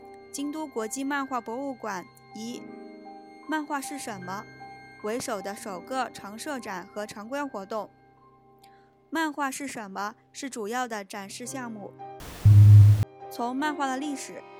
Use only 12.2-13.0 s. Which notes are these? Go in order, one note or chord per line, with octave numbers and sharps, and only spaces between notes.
G#2